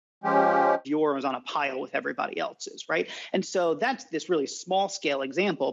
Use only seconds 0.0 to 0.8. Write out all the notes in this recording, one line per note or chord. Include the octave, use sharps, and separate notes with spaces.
F3 G#3 C#4 G4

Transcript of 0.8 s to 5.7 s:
yours on a pile with everybody else's, right? And so that's this really small scale example,